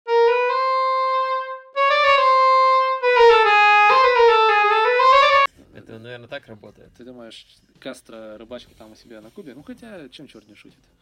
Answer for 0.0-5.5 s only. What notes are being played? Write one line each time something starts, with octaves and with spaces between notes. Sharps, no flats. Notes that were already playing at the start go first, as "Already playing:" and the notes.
A#4
B4
C5
C#5
D5
C#5
C5
B4
A#4
A4
G#4
C5
B4
A#4
A4
G#4
G#4
A4
B4
C5
C#5
D5
C#5